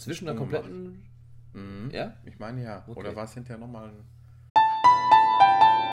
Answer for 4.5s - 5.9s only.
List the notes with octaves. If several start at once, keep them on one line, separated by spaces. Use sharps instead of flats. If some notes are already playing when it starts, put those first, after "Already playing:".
A5
B5
A5
G5
A5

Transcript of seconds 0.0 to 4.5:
Zwischen der kompletten. Mhm. Ja? Ich meine ja. Okay. Oder war es hinterher nochmal ein